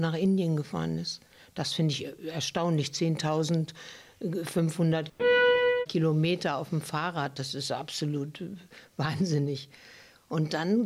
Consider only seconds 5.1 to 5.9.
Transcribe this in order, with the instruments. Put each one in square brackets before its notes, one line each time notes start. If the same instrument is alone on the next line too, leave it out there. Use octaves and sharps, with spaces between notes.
[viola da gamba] B4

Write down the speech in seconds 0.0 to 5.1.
nach Indien gefahren ist. Das finde ich erstaunlich. 10.500